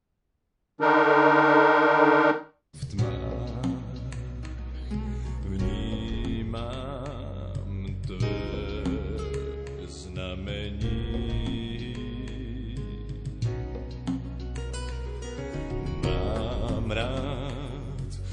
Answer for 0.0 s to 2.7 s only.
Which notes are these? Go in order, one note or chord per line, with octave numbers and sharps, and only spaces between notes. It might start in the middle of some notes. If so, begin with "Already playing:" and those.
D3 D#3 D4 D#4 A#4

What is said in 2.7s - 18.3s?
v tmách. Vnímám tvé znamení. Mám rád